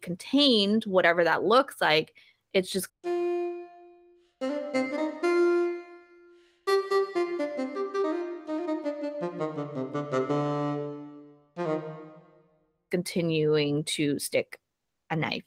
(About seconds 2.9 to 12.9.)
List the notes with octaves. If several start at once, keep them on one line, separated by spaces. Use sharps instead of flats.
F4
C4
D4
C4
D4
D#4
F4
G4
G4
F4
D4
C4
G4
G4
D#4
F4
D#4
F4
D#4
D4
D4
F3
D#3
D3
C3
D3
C3
D3
F3
D#3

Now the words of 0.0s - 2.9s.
contained, whatever that looks like, it's just